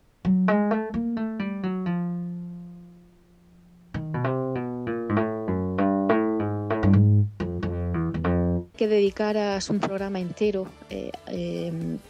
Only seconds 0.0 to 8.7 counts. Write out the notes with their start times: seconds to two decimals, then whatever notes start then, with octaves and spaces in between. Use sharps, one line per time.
0.25 F#3
0.48 G#3
0.71 A3
0.94 A#3
1.17 A3
1.39 G3
1.63 F#3
1.86 F3
3.94 D#3
4.14 B2
4.24 C3
4.55 B2
4.87 A#2
5.09 G#2
5.16 A2
5.47 F#2
5.78 G2
6.09 A2
6.39 G#2
6.70 A2
6.83 G2
6.93 G#2
7.40 F2
7.63 F2
7.94 E2
8.14 E2
8.24 F2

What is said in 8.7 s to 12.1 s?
que dedicaras un programa entero eh, eh,